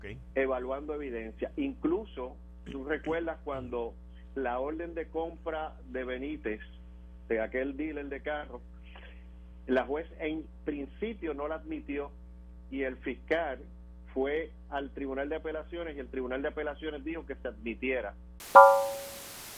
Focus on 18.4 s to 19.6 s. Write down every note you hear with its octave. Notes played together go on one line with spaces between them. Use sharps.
C#5 G5 A5 B5 D6 F6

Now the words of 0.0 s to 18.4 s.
evaluando evidencia. Incluso, tú recuerdas cuando la orden de compra de Benítez, de aquel dealer de carro, la juez en principio no la admitió y el fiscal fue al Tribunal de Apelaciones y el Tribunal de Apelaciones dijo que se admitiera.